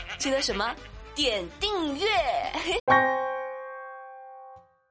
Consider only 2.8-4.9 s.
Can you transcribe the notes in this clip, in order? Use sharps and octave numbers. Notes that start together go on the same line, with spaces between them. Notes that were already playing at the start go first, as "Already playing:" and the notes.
C5 G5 G#5 C#6 G6 A#6